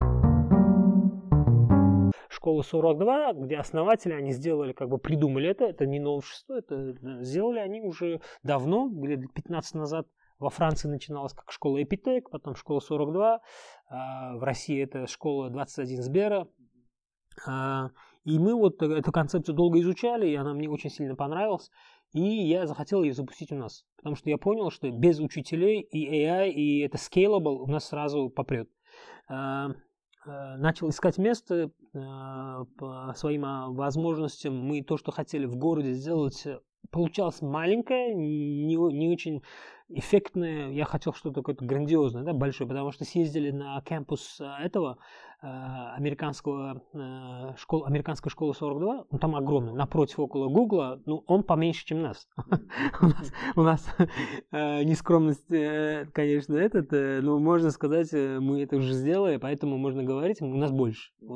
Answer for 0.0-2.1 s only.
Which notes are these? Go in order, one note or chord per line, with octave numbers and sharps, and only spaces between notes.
B1
B1 E2 D3 A#3
F#3 G3 A#3
D2 D3
A#2
G2 G3 C#4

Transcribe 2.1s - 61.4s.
школы 42, где основатели, они сделали, как бы придумали это, это не новшество, это э, сделали они уже давно, лет 15 назад, во Франции начиналась как школа Эпитек, потом школа 42, а в России это школа 21 Сбера, а, и мы вот эту концепцию долго изучали, и она мне очень сильно понравилась. И я захотел ее запустить у нас. Потому что я понял, что без учителей и AI, и это scalable у нас сразу попрет. А, а, начал искать место по своим возможностям. Мы то, что хотели в городе сделать, получалось маленькое, не, не очень эффектное, я хотел что-то такое грандиозное, да, большое, потому что съездили на кампус э, этого э, американского э, школы, американской школы 42, ну там огромный, напротив около Гугла, ну он поменьше, чем нас. У нас нескромность, конечно, этот, ну можно сказать, мы это уже сделали, поэтому можно говорить, у нас больше, у